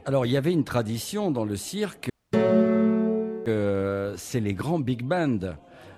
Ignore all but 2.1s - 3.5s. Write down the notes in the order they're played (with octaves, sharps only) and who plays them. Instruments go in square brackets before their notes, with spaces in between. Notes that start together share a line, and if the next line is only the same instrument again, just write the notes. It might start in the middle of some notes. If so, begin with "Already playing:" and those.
[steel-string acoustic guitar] F#3 A3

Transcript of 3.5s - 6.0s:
euh, c'est les grands big bands.